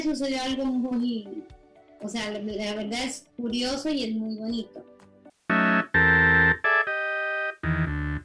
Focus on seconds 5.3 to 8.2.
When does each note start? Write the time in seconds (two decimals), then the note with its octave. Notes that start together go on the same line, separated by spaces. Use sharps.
5.50 F#3 A3 C#4 D#4 E5
5.94 E2 C4 G4 A4 A#4 A5
6.64 G#4 A4 D5 E5
6.87 G4 D#5
7.63 E2 D#3
7.87 D2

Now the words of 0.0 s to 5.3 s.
sucedió algo muy, o sea, la, verdad es curioso y es muy bonito.